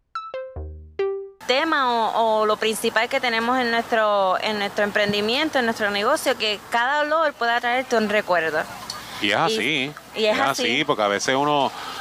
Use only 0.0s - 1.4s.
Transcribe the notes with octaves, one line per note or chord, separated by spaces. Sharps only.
E6
C5
D#2
G4